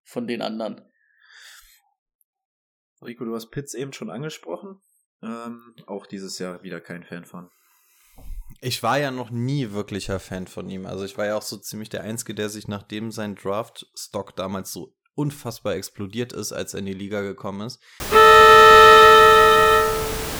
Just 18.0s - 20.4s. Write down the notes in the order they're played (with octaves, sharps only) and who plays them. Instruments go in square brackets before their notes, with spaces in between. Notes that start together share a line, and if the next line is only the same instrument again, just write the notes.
[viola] A4 D#5